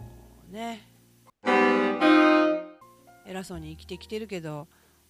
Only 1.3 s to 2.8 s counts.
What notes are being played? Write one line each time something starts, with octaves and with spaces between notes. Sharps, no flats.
G#2 G3 B3
F3 C4 D#4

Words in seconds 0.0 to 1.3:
うね